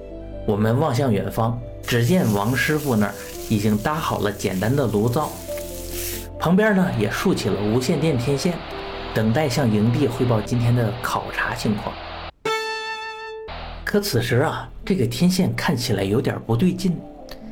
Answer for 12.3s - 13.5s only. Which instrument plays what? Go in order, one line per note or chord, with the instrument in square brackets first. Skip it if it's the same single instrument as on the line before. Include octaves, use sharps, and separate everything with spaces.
[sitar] A4 [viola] A5